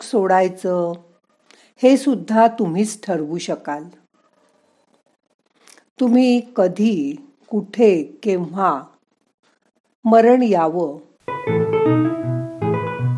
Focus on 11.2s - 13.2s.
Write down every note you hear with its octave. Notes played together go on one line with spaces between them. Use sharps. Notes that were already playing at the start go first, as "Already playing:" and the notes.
B4
A2 E3 A4
A4
A4
B2 D#4
E4
B2
A2 E3 G#4
B4
B4
B2